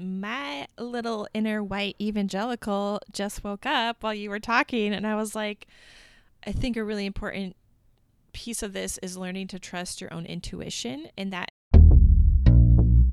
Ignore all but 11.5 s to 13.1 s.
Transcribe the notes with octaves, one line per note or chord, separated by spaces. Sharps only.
D#1 D#2
C2
A#1
B1